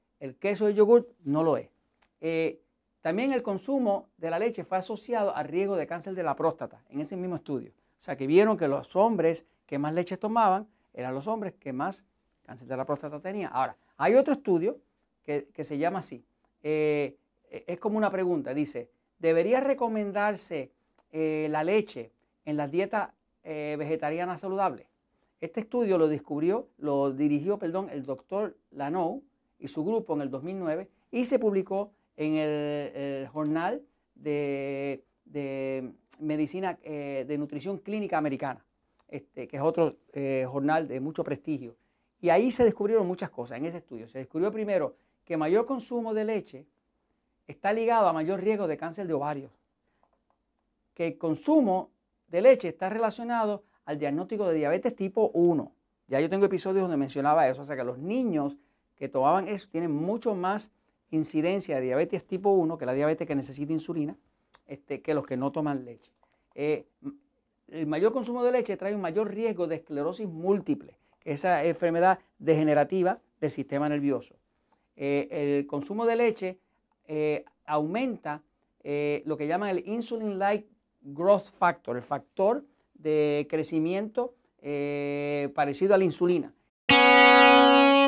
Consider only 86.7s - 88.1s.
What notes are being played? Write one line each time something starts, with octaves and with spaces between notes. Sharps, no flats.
B3 C#4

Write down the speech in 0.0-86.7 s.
el queso y el yogur no lo es. Eh, también el consumo de la leche fue asociado al riesgo de cáncer de la próstata en ese mismo estudio. O sea que vieron que los hombres que más leche tomaban eran los hombres que más cáncer de la próstata tenían. Ahora, hay otro estudio que, se llama así. Eh, es como una pregunta, dice, ¿debería recomendarse eh, la leche en las dietas vegetarianas saludables? Este estudio lo descubrió, lo dirigió, perdón, el doctor Lanou y su grupo en el 2009 y se publicó en el, Jornal de, Medicina eh, de Nutrición Clínica Americana, este, que es otro eh, jornal de mucho prestigio. Y ahí se descubrieron muchas cosas en ese estudio. Se descubrió primero que mayor consumo de leche está ligado a mayor riesgo de cáncer de ovario, que el consumo de leche está relacionado al diagnóstico de diabetes tipo 1. Ya yo tengo episodios donde mencionaba eso, o sea que los niños que tomaban eso tienen mucho más incidencia de diabetes tipo 1, que la diabetes que necesita insulina, este, que los que no toman leche. Eh, el mayor consumo de leche trae un mayor riesgo de esclerosis múltiple, que es esa enfermedad degenerativa del sistema nervioso. Eh, el consumo de leche eh, aumenta lo que llaman el insulin-like growth factor, el factor de crecimiento parecido a la insulina,